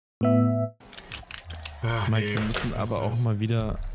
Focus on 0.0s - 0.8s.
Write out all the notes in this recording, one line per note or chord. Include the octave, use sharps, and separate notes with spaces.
A2 B3 E5